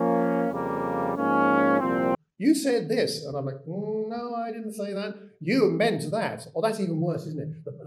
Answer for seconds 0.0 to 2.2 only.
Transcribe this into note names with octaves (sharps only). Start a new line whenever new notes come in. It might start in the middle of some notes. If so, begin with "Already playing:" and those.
Already playing: F3 A#3 C#4
F2 C#3 G3 A#3
G#2 F3 A#3 C#4
C2 A#2 F3 C4